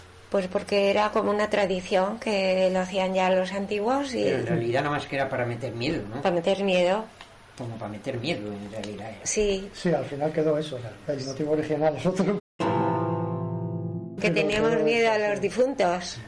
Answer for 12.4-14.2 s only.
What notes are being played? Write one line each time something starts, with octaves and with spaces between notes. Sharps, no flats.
A2 C3 E3 F3